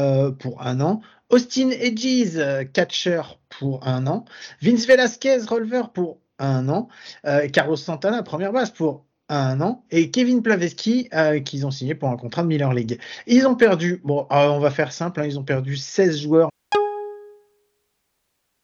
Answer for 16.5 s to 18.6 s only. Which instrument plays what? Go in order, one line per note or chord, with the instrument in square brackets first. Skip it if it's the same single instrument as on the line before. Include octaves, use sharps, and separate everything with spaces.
[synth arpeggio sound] G#4 G#5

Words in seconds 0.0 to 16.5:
pour un an, Austin Edges, catcher pour un an. Vince Velasquez, releveur pour un an. Euh, Carlos Santana, première base pour un an. Et Kevin Plaveski, euh, qu'ils ont signé pour un contrat de Miller League. Ils ont perdu, bon, euh, on va faire simple, hein, ils ont perdu 16 joueurs